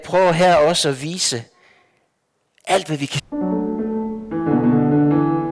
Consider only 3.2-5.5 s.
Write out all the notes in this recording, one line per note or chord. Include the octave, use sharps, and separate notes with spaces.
D4
F#3
A3
A3
E3
D3
B2
B2
D3
D3
E3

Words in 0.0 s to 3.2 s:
prøver her også at vise, alt, hvad vi kan